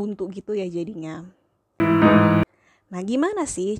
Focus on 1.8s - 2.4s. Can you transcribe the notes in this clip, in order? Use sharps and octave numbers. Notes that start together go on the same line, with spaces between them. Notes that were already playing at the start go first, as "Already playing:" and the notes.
Already playing: G#2 E3 E4
G#2 E3 D#4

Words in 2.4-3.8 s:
Nah gimana sih